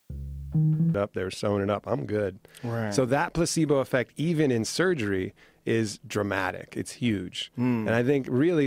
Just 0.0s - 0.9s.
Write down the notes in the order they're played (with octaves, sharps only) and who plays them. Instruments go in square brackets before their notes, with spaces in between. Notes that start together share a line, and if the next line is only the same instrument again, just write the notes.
[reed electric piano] C#2
D#3
E3